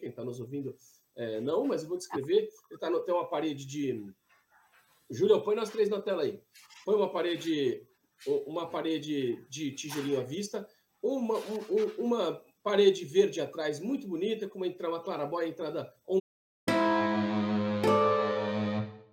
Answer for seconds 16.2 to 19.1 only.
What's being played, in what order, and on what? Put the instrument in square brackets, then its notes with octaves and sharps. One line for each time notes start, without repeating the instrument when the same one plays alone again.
[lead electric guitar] G#2 [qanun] E4
[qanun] A4 D5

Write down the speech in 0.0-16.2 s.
quem está nos ouvindo é, não, mas eu vou descrever. Ele tá no, tem uma parede de. Júlio, põe nós três na tela aí. Põe uma parede, uma parede de tijolinho à vista, uma, um, uma parede verde atrás, muito bonita, com uma entrada, uma clarabóia, entrada ou